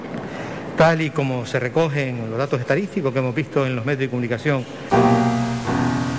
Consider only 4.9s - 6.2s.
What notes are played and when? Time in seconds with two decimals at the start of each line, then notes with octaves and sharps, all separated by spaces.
4.91 C2 B2 F#3 A#3 G4 G5
5.65 F#1 E2 B2